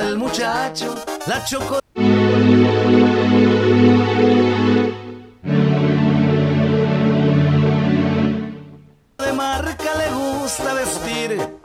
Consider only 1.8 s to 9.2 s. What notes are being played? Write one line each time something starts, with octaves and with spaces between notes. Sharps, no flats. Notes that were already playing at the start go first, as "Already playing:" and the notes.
G#2 G#3 B3 F#4 A4
F#2 D3 A3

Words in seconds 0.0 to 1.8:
el muchacho. La choco